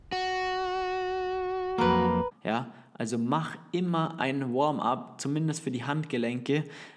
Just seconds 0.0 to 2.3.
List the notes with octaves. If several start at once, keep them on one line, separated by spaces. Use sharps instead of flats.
F#4
F2 F#3 A#3 A#4 B4